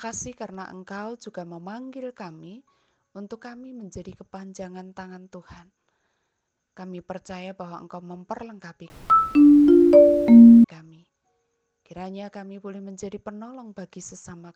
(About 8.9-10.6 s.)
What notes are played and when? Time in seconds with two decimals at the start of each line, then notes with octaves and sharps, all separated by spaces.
9.10 E6
9.35 D4
9.68 F4
9.93 D5
10.28 A#3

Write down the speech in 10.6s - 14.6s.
kami. Kiranya kami boleh menjadi penolong bagi sesama